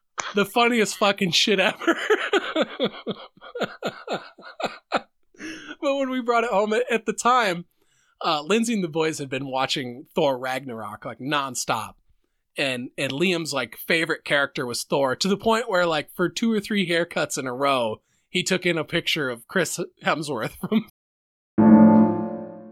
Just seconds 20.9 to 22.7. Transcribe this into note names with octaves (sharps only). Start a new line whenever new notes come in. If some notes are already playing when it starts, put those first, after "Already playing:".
A2 F3 D4